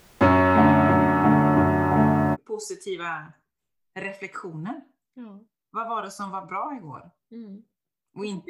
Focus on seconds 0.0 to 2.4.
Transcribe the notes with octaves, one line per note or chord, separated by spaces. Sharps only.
F#2 C#4
D3 A3
F#2
D3 A3
F#2
D3 A3